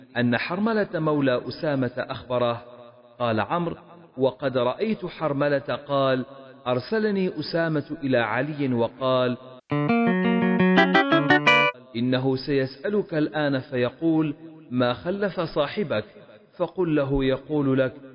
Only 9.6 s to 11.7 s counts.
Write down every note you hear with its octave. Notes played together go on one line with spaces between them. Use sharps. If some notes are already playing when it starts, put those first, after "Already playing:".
D3
A#3
F#3
A#3
F#3
F#3
C#4 E4 G4
C#4 E4 G4
D3 E4
D3 D4 F#4
A#3 B4 D5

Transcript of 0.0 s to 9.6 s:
أن حرملة مولى أسامة أخبره. قال عمرو وقد رأيت حرملة قال أرسلني أسامة إلى علي وقال